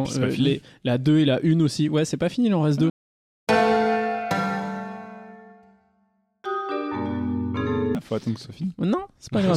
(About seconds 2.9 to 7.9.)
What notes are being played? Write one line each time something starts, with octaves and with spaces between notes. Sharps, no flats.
A3 B4 F5 G5
G3
F#4 G4 G5 D#6 F#6
D4 F#4 G4 A#4 D5
F#2 A#2 G#3 B3
F#4
A#2 C#3 B3 C4 D#4 G#4
A3 A4